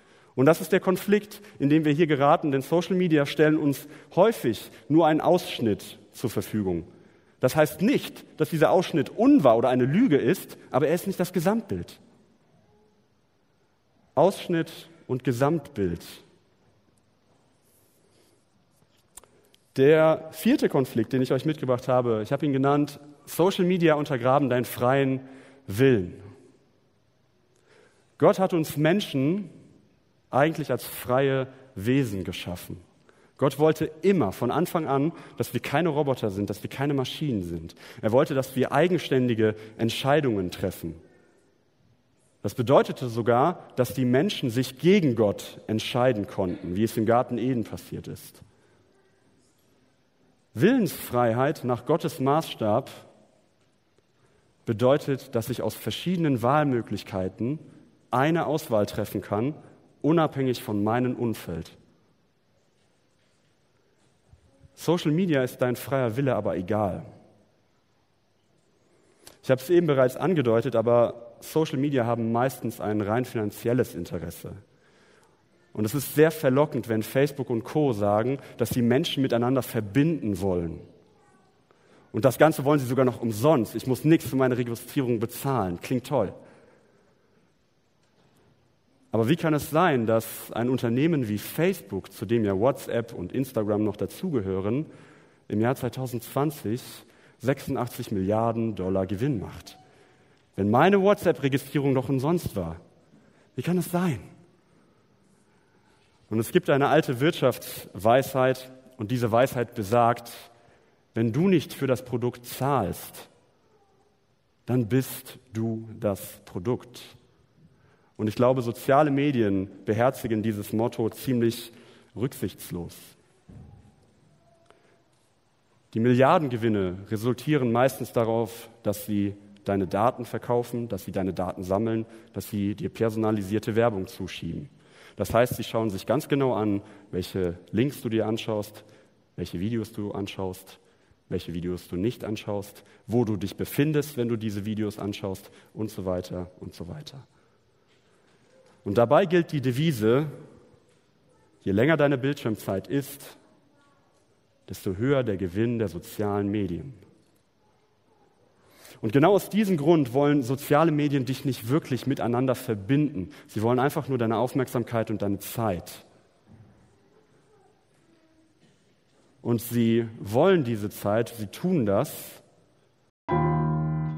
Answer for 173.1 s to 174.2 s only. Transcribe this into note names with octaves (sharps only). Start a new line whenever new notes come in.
D#2 F4 G5 B5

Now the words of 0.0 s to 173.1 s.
Und das ist der Konflikt, in dem wir hier geraten, denn Social Media stellen uns häufig nur einen Ausschnitt zur Verfügung. Das heißt nicht, dass dieser Ausschnitt unwahr oder eine Lüge ist, aber er ist nicht das Gesamtbild. Ausschnitt und Gesamtbild. Der vierte Konflikt, den ich euch mitgebracht habe, ich habe ihn genannt, Social Media untergraben deinen freien Willen. Gott hat uns Menschen eigentlich als freie Wesen geschaffen. Gott wollte immer von Anfang an, dass wir keine Roboter sind, dass wir keine Maschinen sind. Er wollte, dass wir eigenständige Entscheidungen treffen. Das bedeutete sogar, dass die Menschen sich gegen Gott entscheiden konnten, wie es im Garten Eden passiert ist. Willensfreiheit nach Gottes Maßstab bedeutet, dass ich aus verschiedenen Wahlmöglichkeiten eine Auswahl treffen kann unabhängig von meinem Umfeld. Social Media ist dein freier Wille aber egal. Ich habe es eben bereits angedeutet, aber Social Media haben meistens ein rein finanzielles Interesse. Und es ist sehr verlockend, wenn Facebook und Co sagen, dass sie Menschen miteinander verbinden wollen. Und das Ganze wollen sie sogar noch umsonst. Ich muss nichts für meine Registrierung bezahlen. Klingt toll. Aber wie kann es sein, dass ein Unternehmen wie Facebook, zu dem ja WhatsApp und Instagram noch dazugehören, im Jahr 2020 86 Milliarden Dollar Gewinn macht? Wenn meine WhatsApp-Registrierung doch umsonst war. Wie kann es sein? Und es gibt eine alte Wirtschaftsweisheit und diese Weisheit besagt, wenn du nicht für das Produkt zahlst, dann bist du das Produkt. Und ich glaube, soziale Medien beherzigen dieses Motto ziemlich rücksichtslos. Die Milliardengewinne resultieren meistens darauf, dass sie deine Daten verkaufen, dass sie deine Daten sammeln, dass sie dir personalisierte Werbung zuschieben. Das heißt, sie schauen sich ganz genau an, welche Links du dir anschaust, welche Videos du anschaust, welche Videos du nicht anschaust, wo du dich befindest, wenn du diese Videos anschaust und so weiter und so weiter. Und dabei gilt die Devise, je länger deine Bildschirmzeit ist, desto höher der Gewinn der sozialen Medien. Und genau aus diesem Grund wollen soziale Medien dich nicht wirklich miteinander verbinden. Sie wollen einfach nur deine Aufmerksamkeit und deine Zeit. Und sie wollen diese Zeit, sie tun das